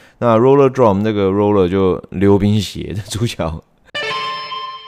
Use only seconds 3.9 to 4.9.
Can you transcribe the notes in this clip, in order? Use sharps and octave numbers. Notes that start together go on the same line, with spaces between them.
D5
A4
C6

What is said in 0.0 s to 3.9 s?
那 Roller Drum 那个 Roller 就 溜冰鞋的主角